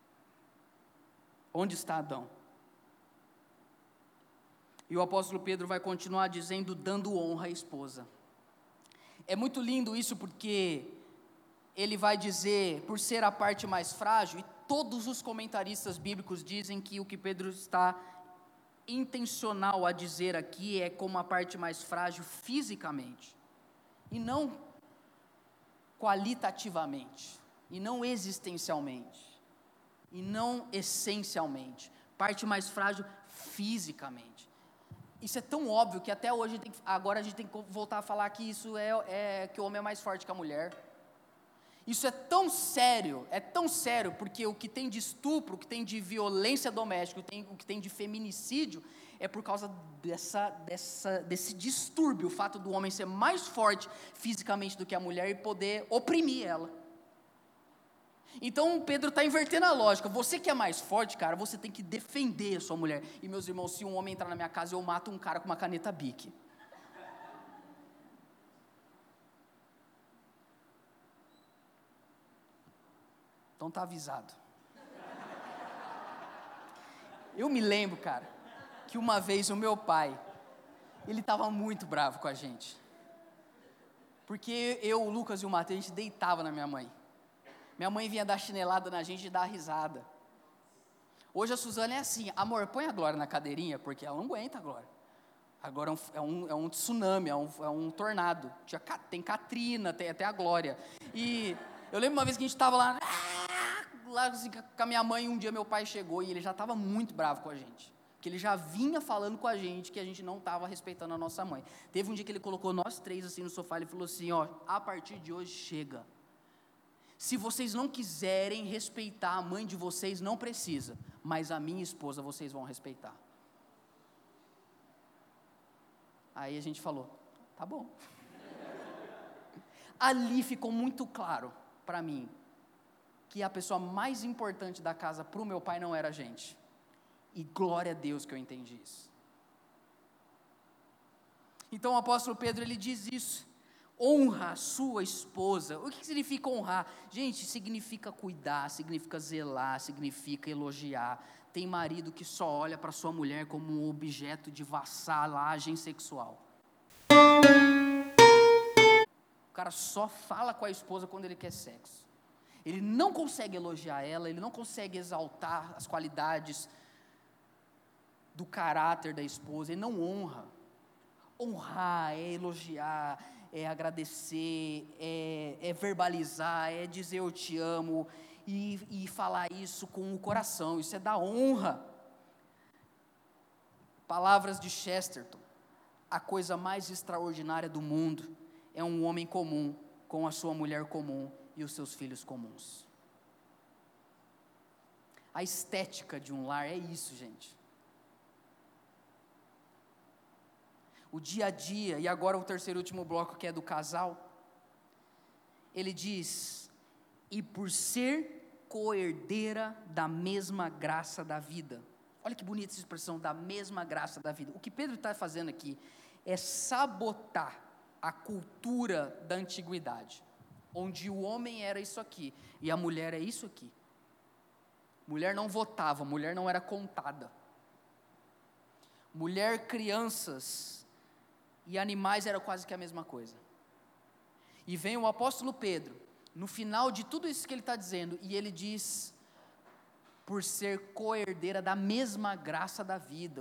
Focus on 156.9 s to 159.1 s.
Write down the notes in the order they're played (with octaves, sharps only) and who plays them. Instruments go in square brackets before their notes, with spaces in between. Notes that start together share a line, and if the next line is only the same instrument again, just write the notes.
[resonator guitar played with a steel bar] D4
C#4
A#4
A4